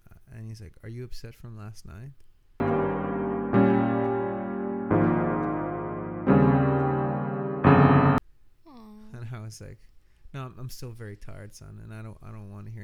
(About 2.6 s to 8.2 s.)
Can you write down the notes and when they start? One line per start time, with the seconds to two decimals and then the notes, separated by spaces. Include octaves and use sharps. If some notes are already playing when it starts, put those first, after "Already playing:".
Already playing: G#1 G2 G3 A#3 C#4
3.53 A#2 G3 C#4
4.90 G#1 G#2 F3 A#3 F4
6.27 D#2 C#3 G3 C4
7.64 G1 F2 C#3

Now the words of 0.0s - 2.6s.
and he's like, Are you upset from last night?